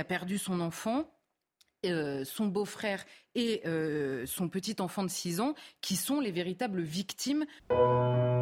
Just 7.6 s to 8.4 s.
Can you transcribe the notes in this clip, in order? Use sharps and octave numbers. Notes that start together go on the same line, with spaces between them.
B2 B4
B2
B2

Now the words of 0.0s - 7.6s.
perdu son enfant. Euh, son beau-frère et euh, son petit enfant de 6 ans, qui sont les véritables victimes